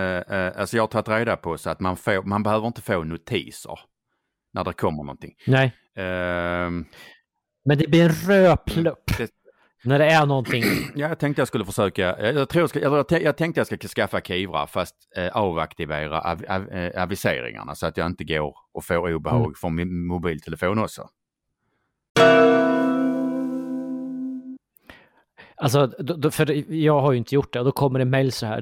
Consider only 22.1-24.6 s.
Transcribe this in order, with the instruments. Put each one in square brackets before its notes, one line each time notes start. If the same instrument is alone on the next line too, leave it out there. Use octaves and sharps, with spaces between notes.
[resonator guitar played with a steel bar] E3 E5 [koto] A#3 F#4 [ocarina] C4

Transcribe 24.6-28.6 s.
Alltså, för jag har ju inte gjort det och då kommer det mejl så här.